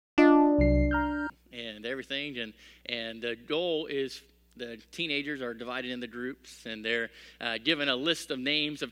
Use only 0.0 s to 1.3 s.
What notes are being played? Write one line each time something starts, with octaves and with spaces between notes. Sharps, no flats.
D4 F4 D#5
C2 F#3 C7
A#5 F6 G6